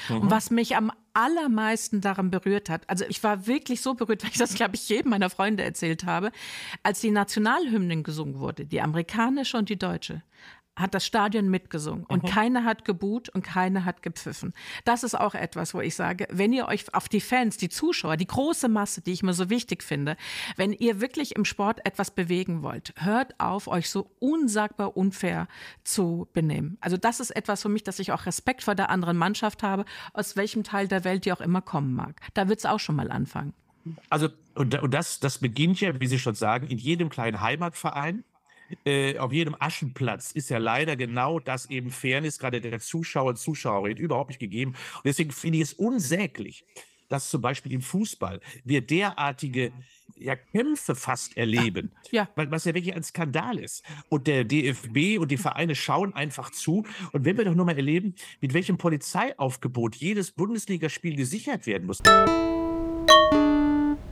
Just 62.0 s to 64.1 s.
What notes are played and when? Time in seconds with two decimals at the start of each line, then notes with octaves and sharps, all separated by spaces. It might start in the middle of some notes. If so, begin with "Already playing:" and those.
62.05 G3 A4 E5 E6 A6
62.27 E4
63.08 D#5 C#6 G7
63.32 D4 G#4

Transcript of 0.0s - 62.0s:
Mhm. Und was mich am allermeisten daran berührt hat, also ich war wirklich so berührt, weil ich das, glaube ich, jedem meiner Freunde erzählt habe, als die Nationalhymnen gesungen wurde, die amerikanische und die deutsche hat das Stadion mitgesungen und mhm. keiner hat geboot und keiner hat gepfiffen. Das ist auch etwas, wo ich sage, wenn ihr euch auf die Fans, die Zuschauer, die große Masse, die ich mir so wichtig finde, wenn ihr wirklich im Sport etwas bewegen wollt, hört auf, euch so unsagbar unfair zu benehmen. Also das ist etwas für mich, dass ich auch Respekt vor der anderen Mannschaft habe, aus welchem Teil der Welt die auch immer kommen mag. Da wird's auch schon mal anfangen. Also, und, und das, das beginnt ja, wie Sie schon sagen, in jedem kleinen Heimatverein äh, auf jedem Aschenplatz ist ja leider genau das eben Fairness gerade der Zuschauer und Zuschauerin überhaupt nicht gegeben. Und deswegen finde ich es unsäglich, dass zum Beispiel im Fußball wir derartige ja, Kämpfe fast erleben. Ja. Was ja wirklich ein Skandal ist. Und der DFB und die Vereine schauen einfach zu. Und wenn wir doch nur mal erleben, mit welchem Polizeiaufgebot jedes Bundesligaspiel gesichert werden muss,